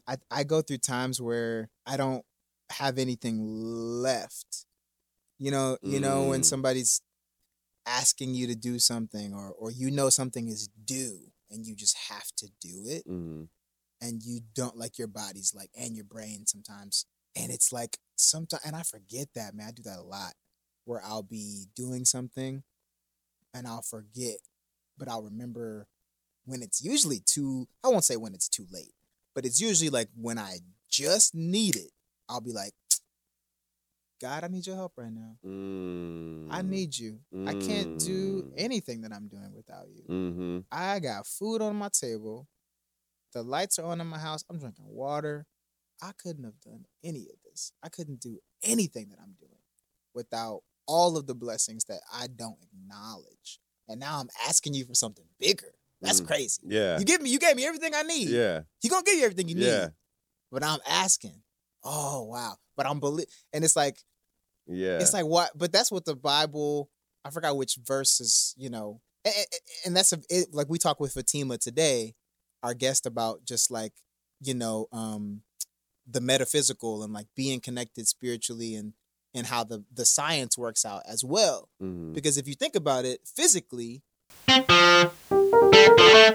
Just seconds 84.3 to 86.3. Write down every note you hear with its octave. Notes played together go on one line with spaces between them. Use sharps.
C4
F3
G4
A#4
G4
G3 A4
A#4
F3 A4
G3
A3